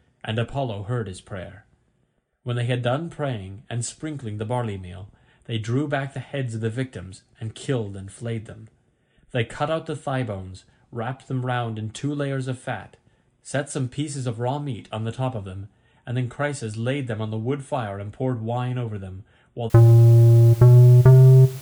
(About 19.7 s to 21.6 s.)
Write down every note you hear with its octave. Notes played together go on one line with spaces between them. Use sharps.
A#2
B2
C3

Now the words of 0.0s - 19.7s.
and Apollo heard his prayer. When they had done praying and sprinkling the barley meal, they drew back the heads of the victims, and killed and flayed them. They cut out the thigh bones, wrapped them round in two layers of fat, set some pieces of raw meat on the top of them, and then Chryses laid them on the wood fire and poured wine over them, while